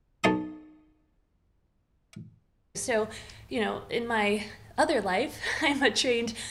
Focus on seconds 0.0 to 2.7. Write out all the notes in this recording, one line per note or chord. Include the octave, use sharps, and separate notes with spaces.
B1 C#5 A5 C6 D#6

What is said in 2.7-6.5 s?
So, you know, in my other life, I'm a trained